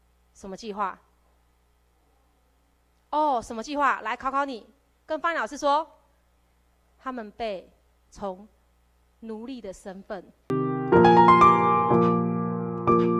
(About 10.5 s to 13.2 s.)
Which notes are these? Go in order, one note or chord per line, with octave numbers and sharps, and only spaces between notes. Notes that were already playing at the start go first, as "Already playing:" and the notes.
Already playing: C3 D#3 G4
A#2 F3 A#4
G#5
A#5
C6
D6
A#2 F3
A#2 F3 D6